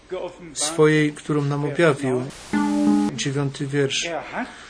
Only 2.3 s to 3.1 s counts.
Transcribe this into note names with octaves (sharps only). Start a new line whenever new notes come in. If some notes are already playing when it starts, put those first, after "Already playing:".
G#3 D4
G#3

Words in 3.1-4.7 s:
Dziewiąty wiersz. Er